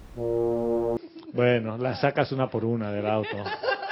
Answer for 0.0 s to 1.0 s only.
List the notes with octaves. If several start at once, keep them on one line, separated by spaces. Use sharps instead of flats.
A#2